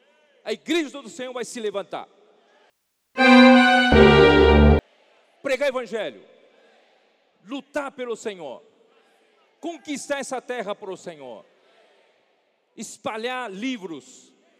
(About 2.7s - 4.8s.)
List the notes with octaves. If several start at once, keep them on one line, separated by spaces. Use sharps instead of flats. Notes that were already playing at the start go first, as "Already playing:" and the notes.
B3 C5 G5
F#5
D2 G4 A#4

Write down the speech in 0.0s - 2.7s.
A igreja do Senhor vai se levantar,